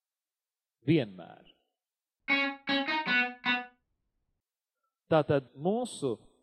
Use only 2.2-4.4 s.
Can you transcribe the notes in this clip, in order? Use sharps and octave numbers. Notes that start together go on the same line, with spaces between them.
C#4
C#4
D#4
B3
B3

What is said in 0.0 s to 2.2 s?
Vienmēr.